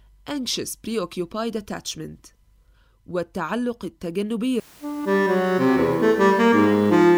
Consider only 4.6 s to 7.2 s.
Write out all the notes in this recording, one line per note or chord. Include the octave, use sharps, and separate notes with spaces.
D4
G3
F#3
C3
E2
A3
G3
A#3
G#2
F3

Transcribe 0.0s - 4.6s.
anxious preoccupied attachment والتعلق التجنبي